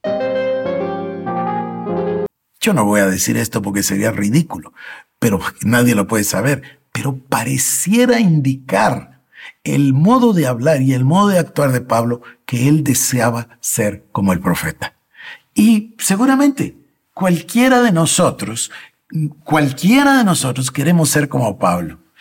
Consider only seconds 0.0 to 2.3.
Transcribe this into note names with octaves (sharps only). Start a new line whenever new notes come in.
A#2 G3 C4 D#5
C5
C5
G2 F3 G#3 C#4 F4 C#5
G4
A#2 F3 A#3 G4
G4
G#4
G2 F3 G#3 G#4
G4
G#4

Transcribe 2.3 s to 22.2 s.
yo no voy a decir esto porque sería ridículo, pero nadie lo puede saber, pero pareciera indicar el modo de hablar y el modo de actuar de Pablo que él deseaba ser como el profeta. Y seguramente cualquiera de nosotros, cualquiera de nosotros queremos ser como Pablo.